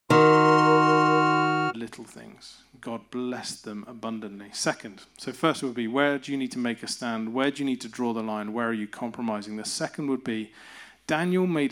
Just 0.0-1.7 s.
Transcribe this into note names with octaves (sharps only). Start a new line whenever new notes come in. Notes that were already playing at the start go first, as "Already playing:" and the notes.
D#3 F#4 A#4 C6 F6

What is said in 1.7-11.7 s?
little things. God blessed them abundantly. Second, so first would be where do you need to make a stand? Where do you need to draw the line? Where are you compromising? The second would be Daniel made